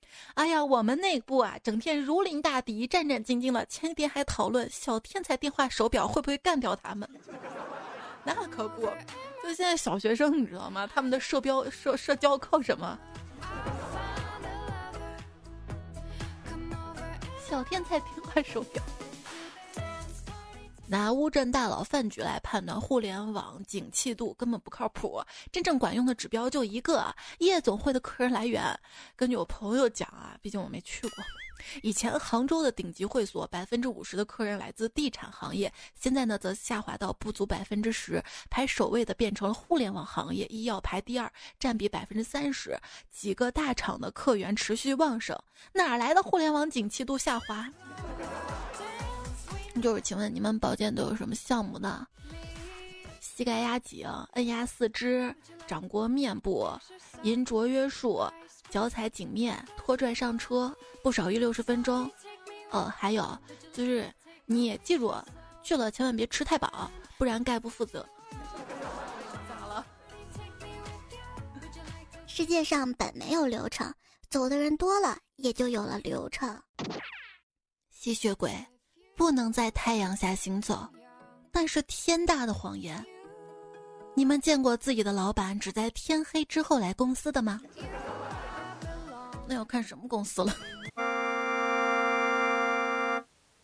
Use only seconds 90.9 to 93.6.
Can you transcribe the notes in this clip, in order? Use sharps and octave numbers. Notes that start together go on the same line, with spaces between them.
A#3 C4 F5 D6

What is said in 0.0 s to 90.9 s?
：“哎呀，我们内部啊，整天如临大敌，战战兢兢的。前几天还讨论小天才电话手表会不会干掉他们。那可不，就现在小学生你知道吗？他们的社标社社交靠什么？小天才电话手表。”拿乌镇大佬饭局来判断互联网景气度根本不靠谱，真正管用的指标就一个：夜总会的客人来源。根据我朋友讲啊，毕竟我没去过，以前杭州的顶级会所百分之五十的客人来自地产行业，现在呢则下滑到不足百分之十，排首位的变成了互联网行业，医药排第二，占比百分之三十。几个大厂的客源持续旺盛，哪来的互联网景气度下滑？就是，请问你们保健都有什么项目呢？膝盖压颈、按压四肢、掌掴面部、银镯约束、脚踩颈面、拖拽上车，不少于六十分钟。哦，还有就是，你也记住，去了千万别吃太饱，不然概不负责。咋了？世界上本没有流程，走的人多了，也就有了流程。吸血鬼。不能在太阳下行走，但是天大的谎言。你们见过自己的老板只在天黑之后来公司的吗？那要看什么公司了。